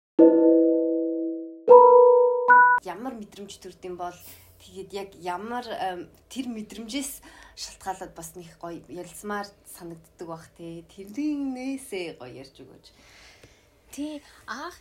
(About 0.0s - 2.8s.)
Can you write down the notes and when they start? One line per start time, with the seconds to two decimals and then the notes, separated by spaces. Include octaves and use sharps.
0.19 E4 B4 C5 D#5
1.68 A#4 B4 A#5 B5
2.48 B5 F#6